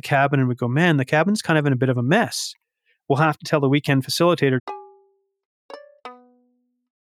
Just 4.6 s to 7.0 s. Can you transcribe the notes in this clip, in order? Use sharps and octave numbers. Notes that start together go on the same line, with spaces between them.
G4 G#5
C#5 D5
B3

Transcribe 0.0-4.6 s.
cabin and we'd go, man, the cabin's kind of in a bit of a mess. We'll have to tell the weekend facilitator